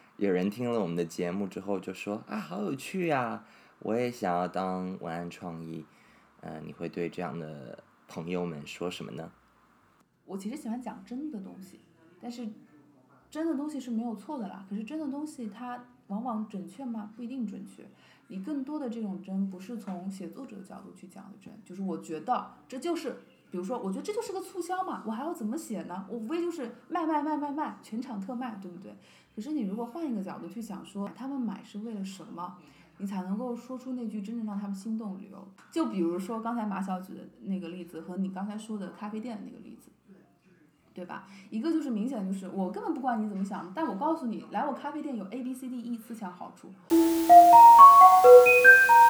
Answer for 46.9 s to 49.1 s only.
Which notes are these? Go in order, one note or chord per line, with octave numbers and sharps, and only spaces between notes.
E4
F5
A#5
C#6
F#5
B4
D#7
G6
A#5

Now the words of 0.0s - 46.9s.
有人听了我们的节目之后就说啊，好有趣呀。我也想要当文案创意，嗯，你会对这样的朋友们说什么呢？我其实喜欢讲真的东西，但是真的东西是没有错的啦。可是真的东西它往往准确吗？不一定准确。你更多的这种真，不是从写作者的角度去讲的真，就是我觉得这就是，比如说，我觉得这就是个促销嘛，我还要怎么写呢？我无非就是卖卖卖卖卖，全场特卖，对不对？可是你如果换一个角度去想，说他们买是为了什么？你才能够说出那句真正让他们心动的理由。就比如说刚才马小举的那个例子和你刚才说的咖啡店的那个例子，对吧？一个就是明显就是我根本不管你怎么想，但我告诉你，来我咖啡店有 A B C D E 四项好处。